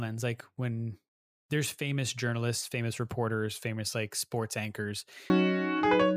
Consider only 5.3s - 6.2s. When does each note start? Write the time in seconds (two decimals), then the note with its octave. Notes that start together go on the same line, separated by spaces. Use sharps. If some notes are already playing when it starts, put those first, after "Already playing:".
Already playing: F#3 C#4 D#4 F#4
5.83 G#4
5.91 B4
5.99 C#5